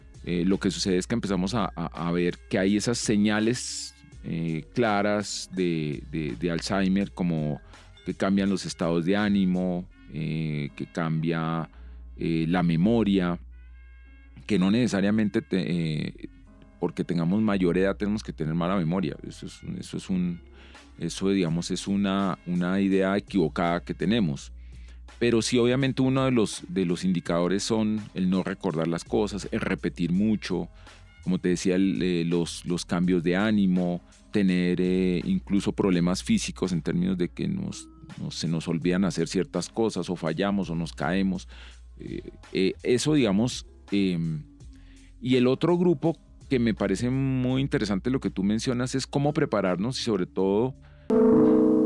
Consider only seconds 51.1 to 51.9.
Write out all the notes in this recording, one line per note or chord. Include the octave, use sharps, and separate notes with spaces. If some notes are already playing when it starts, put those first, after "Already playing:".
Already playing: A3 B3
D#3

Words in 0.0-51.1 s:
eh, lo que sucede es que empezamos a, ver que hay esas señales claras de, de, Alzheimer, como que cambian los estados de ánimo, que cambia eh, la memoria, que no necesariamente eh, porque tengamos mayor edad tenemos que tener mala memoria. Eso es, eso es un, eso digamos es una, una idea equivocada que tenemos. Pero sí, obviamente uno de los, de los indicadores son el no recordar las cosas, el repetir mucho, como te decía, eh, los, los cambios de ánimo, tener incluso problemas físicos en términos de que nos, se nos olvidan hacer ciertas cosas o fallamos o nos caemos. Eh, eh, eso, digamos, em, y el otro grupo que me parece muy interesante lo que tú mencionas es cómo prepararnos y sobre todo